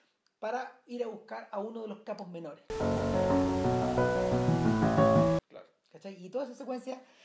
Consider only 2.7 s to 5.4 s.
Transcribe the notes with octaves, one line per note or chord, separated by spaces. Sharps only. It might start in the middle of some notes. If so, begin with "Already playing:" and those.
Already playing: A4
F#1
F#1
F#3
F#2
F#3
B2
B1
B1 B4
F#3
B2
E3
A2
A1
A1 C#5
E3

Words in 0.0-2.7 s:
para ir a buscar a uno de los capos menores.